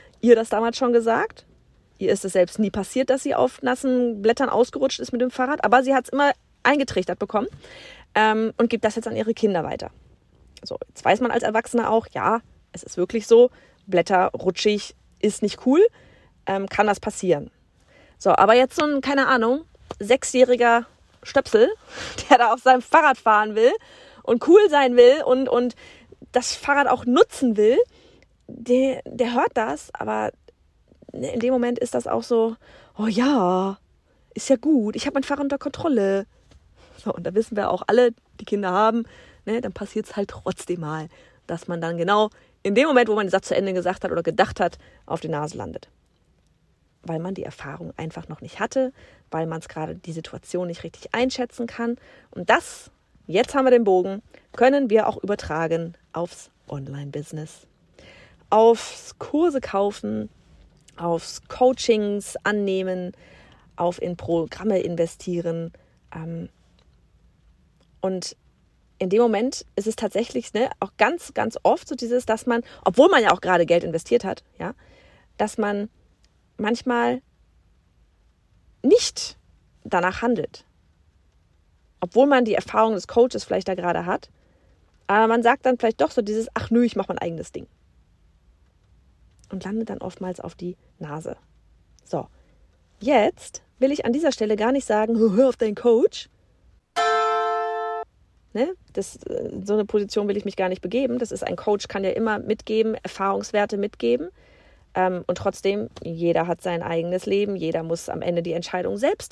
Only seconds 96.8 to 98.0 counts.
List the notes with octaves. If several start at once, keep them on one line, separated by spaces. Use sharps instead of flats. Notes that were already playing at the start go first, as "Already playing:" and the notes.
F4 A4 G5